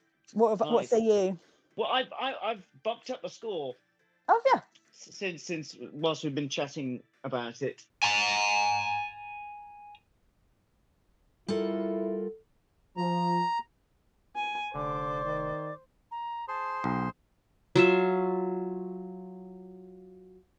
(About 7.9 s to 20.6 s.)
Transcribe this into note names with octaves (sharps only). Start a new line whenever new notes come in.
G#5 A#5
G3 E4 F4 A4 A#4 F#5
F3 A#5
G#5
F1 D3 C5 D5 D6
D#3
A#5
G#4 C5 A5 C6
B1 G5
F#3 F4 E5